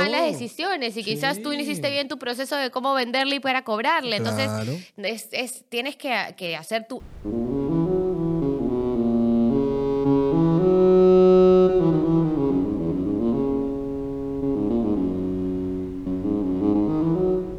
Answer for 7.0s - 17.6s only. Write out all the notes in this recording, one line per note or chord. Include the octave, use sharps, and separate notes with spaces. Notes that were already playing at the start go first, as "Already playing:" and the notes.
G#2
A#2
B2
C#3
E3
F#3
E3
C#3
A#2
B2
A#2
C#3
C#3
E3
F#3
F#3
E3
D#3
E3
D#3
C#3
F#2
G#2
E2
F#2
G#2
A#2
C#3
C#3
G#2
A#2
G#2
F#2
F#2
G#2
F#2
G#2
G#2
D#3
E3
F#3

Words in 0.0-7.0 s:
malas decisiones y quizás tú no hiciste bien tu proceso de cómo venderle y para cobrarle. Entonces, es, es- tienes que, que hacer tú.